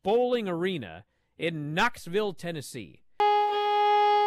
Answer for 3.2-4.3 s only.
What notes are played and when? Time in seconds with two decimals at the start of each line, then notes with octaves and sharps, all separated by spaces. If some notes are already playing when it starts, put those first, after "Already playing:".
Already playing: G#4
3.51 G#4